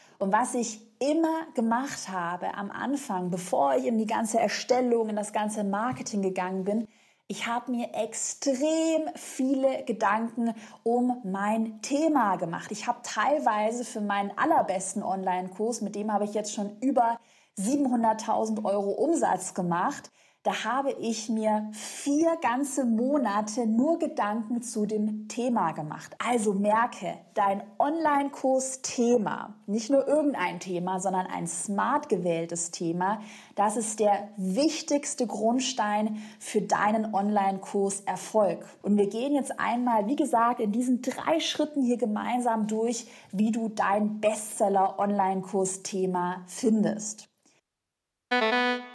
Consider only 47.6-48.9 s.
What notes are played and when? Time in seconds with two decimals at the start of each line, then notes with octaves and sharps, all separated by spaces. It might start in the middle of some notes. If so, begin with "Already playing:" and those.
48.31 B3
48.41 A3
48.52 B3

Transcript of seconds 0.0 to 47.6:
Und was ich immer gemacht habe am Anfang, bevor ich in die ganze Erstellung, in das ganze Marketing gegangen bin, ich habe mir extrem viele Gedanken um mein Thema gemacht. Ich habe teilweise für meinen allerbesten Online-Kurs, mit dem habe ich jetzt schon über 700.000 Euro Umsatz gemacht, da habe ich mir vier ganze Monate nur Gedanken zu dem Thema gemacht. Also merke, dein Online-Kurs-Thema, nicht nur irgendein Thema, sondern ein smart gewähltes Thema, das ist der wichtigste Grundstein für deinen Online-Kurs Erfolg. Und wir gehen jetzt einmal, wie gesagt, in diesen drei Schritten hier gemeinsam durch, wie du dein Bestseller Online-Kurs Thema findest.